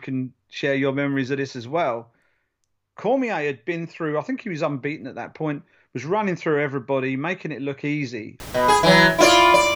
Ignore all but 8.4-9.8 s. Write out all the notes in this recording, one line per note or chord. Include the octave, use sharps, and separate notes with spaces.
B2
G#4
E3 F#3
E4 F4 D5
D5